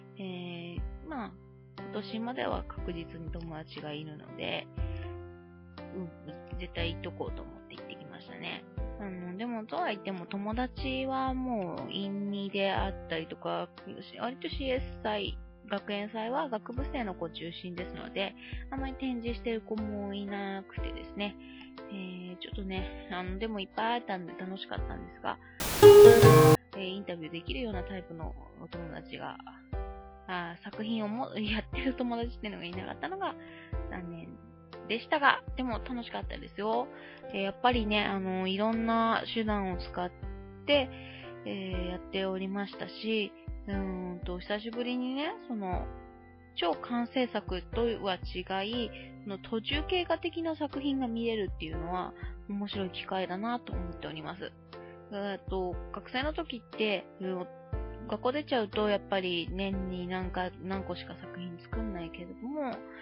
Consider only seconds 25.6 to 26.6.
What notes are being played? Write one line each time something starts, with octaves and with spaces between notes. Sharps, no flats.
G#4
A#3
C3 D#3